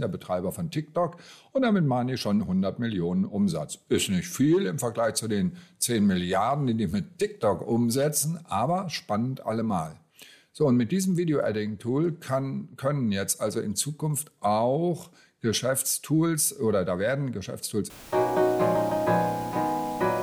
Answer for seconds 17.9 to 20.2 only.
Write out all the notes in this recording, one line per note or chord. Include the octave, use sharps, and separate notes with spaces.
B2 A#3 C#4 D#4 F#4
D#4 F#4
A#2 F3 G#3 C#4 F4
D#4
D#4
A#2 F3 G#3 B3 G#4 B4
D#3 G#3 B3
A#2 F#3 A#3 B4 D#5